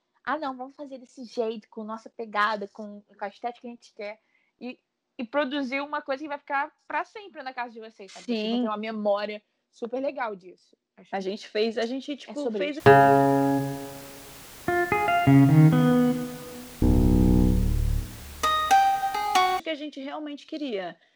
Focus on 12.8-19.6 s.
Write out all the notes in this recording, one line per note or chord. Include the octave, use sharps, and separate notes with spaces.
C#3
F4
G#4
F5
C#3
D#3
B3
D1 B1
D#5
G5
G#4
F#4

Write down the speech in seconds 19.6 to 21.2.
o que a gente realmente queria.